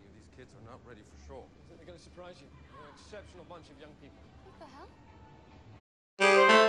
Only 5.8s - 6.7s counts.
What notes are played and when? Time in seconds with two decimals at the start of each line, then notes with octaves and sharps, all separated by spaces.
6.21 G3 G#4
6.35 C5
6.49 A3